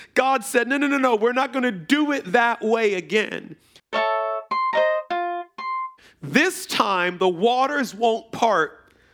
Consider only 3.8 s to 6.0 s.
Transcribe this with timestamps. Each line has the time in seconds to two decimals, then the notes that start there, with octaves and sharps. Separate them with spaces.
3.93 A4 C#5 E5 A5
4.51 C6
4.73 C5 D#5 A#5
5.10 F4
5.58 C6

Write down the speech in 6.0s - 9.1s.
This time, the waters won't part